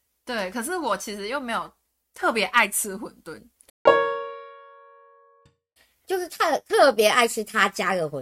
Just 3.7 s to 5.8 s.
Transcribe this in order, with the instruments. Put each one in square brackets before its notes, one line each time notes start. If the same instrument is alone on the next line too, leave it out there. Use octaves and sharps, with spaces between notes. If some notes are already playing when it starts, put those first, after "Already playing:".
[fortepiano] A#4 C#5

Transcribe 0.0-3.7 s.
对，可是我其实又没有特别爱吃馄饨，